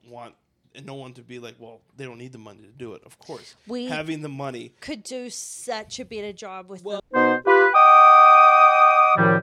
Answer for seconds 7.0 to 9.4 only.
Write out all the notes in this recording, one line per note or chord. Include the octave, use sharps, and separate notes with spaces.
B2 B3 D#4 C5
F4 G4 B4
D#5 F#5 G5 D6 D#6
F#2 A2 D#3 F3 G3